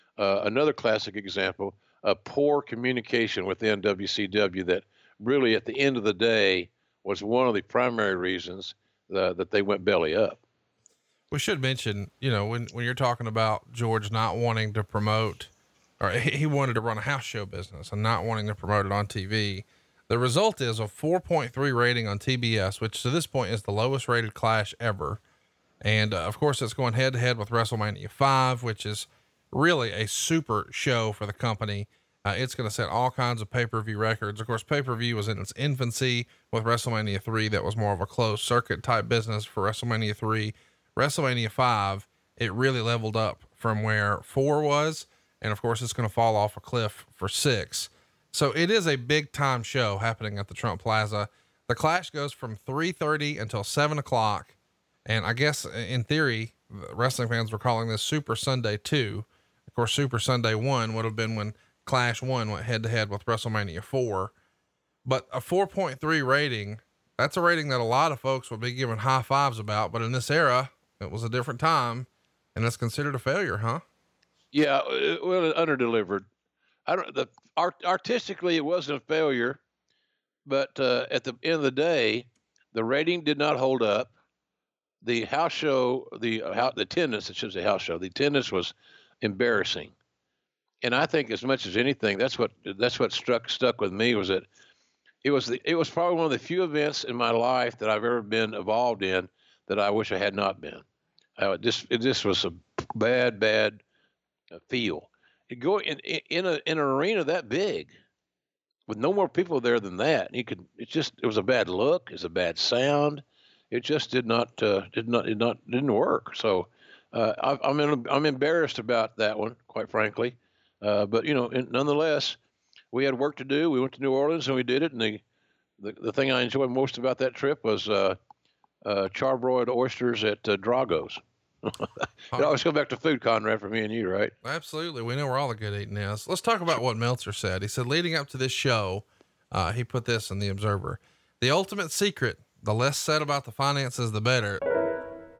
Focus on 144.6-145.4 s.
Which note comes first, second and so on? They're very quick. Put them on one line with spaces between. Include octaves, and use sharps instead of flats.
C#5 B4 A#4 E4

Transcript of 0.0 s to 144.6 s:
uh, another classic example of poor communication within WCW that really, at the end of the day, was one of the primary reasons uh, that they went belly up. We should mention, you know, when, when you're talking about George not wanting to promote, or he he wanted to run a house show business and not wanting to promote it on TV. The result is a 4.3 rating on TBS, which to this point is the lowest rated clash ever. And uh, of course, it's going head to head with WrestleMania 5, which is really a super show for the company. Uh, it's going to set all kinds of pay per view records. Of course, pay per view was in its infancy with WrestleMania 3. That was more of a closed circuit type business for WrestleMania 3. WrestleMania 5, it really leveled up from where 4 was. And of course, it's going to fall off a cliff for 6. So it is a big time show happening at the Trump Plaza. The clash goes from 3:30 until 7 o'clock. And I guess in theory, wrestling fans were calling this Super Sunday 2. Of course, Super Sunday 1 would have been when Clash 1 went head to head with WrestleMania 4. But a 4.3 rating, that's a rating that a lot of folks would be giving high fives about. But in this era, it was a different time and it's considered a failure, huh? Yeah, uh, well, it underdelivered. I don't. The art, artistically, it wasn't a failure, but uh, at the end of the day, the rating did not hold up. The house show, the uh, how, the attendance, I should say house show, the attendance was embarrassing. and I think as much as anything, that's what that's what struck stuck with me was that it was the, it was probably one of the few events in my life that I've ever been involved in that I wish I had not been. Uh, this it just was a bad bad uh, feel. It go in in a in an arena that big with no more people there than that. You could it just it was a bad look. It's a bad sound. It just did not uh, did not did not didn't work. So I, am in, I'm embarrassed about that one, quite frankly. Uh, but you know, nonetheless, we had work to do. We went to New Orleans and we did it. And the the, the thing I enjoyed most about that trip was uh, uh, charbroiled oysters at uh, Drago's. it always go back to food, Conrad, for me and you, right? Absolutely. We know where all the good eating is. Let's talk about what Meltzer said. He said, leading up to this show, uh, he put this in the Observer. The ultimate secret: the less said about the finances, the better.